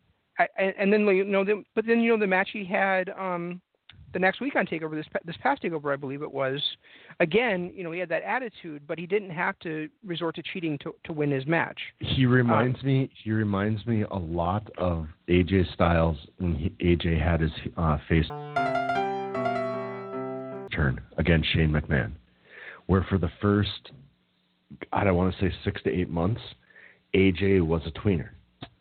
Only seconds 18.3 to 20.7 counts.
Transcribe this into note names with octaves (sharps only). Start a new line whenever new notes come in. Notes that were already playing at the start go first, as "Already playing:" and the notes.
Already playing: D3
C3 F5
E5
F5
F5
G3 G5
B2 E5
F5
E5
G3
C3
G3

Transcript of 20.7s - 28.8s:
turn against Shane McMahon, where for the first, I don't want to say six to eight months, AJ was a tweener.